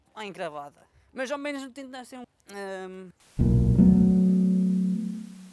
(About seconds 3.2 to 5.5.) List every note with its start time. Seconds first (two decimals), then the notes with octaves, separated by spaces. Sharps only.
3.39 D1 B1 A#2
3.78 F#3 A3 B3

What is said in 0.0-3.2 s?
lá encravada Mas ao menos tentar ser um.